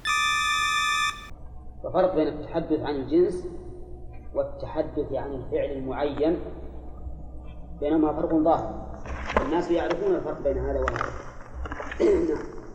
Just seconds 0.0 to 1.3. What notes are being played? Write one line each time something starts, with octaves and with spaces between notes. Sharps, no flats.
D6 D#6 A6